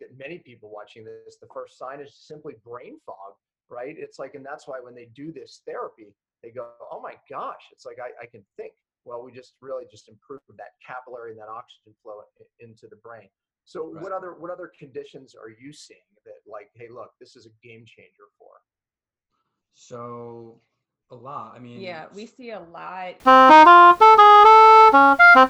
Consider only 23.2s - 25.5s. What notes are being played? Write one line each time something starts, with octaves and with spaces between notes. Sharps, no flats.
C4
D#4
F4
A4
G#4
A4
C#4
F5
C4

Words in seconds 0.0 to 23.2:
that many people watching this, the first sign is simply brain fog, right? It's like, and that's why when they do this therapy, they go, oh my gosh, it's like I, I can think. Well, we just really just improved that capillary and that oxygen flow into the brain. So Right. what other what other conditions are you seeing that like, hey, look, this is a game changer for? So a lot. I mean, Yeah, we see a lot